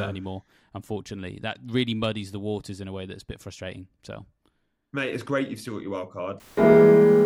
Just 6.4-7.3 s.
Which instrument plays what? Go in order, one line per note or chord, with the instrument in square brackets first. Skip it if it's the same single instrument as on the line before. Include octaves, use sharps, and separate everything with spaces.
[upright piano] E3 G3 A#3 [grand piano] G#3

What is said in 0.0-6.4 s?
as that anymore. Unfortunately, that really muddies the waters in a way that's a bit frustrating. So. Mate, it's great you've still got your wild card.